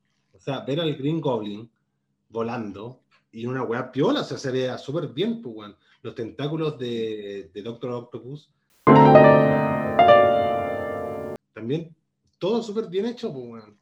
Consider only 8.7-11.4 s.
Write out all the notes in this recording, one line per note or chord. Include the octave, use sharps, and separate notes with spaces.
D3 A3 C4 C6
A#5
G5
D#5
D5
F5
D5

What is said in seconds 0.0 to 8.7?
O sea, ver al Green Goblin volando y una weá piola, o sea, se veía súper bien, weón. Los tentáculos de, de Doctor Octopus,